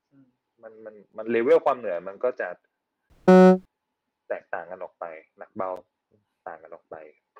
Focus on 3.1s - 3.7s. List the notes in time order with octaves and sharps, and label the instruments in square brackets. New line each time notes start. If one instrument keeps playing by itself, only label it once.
[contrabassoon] F#3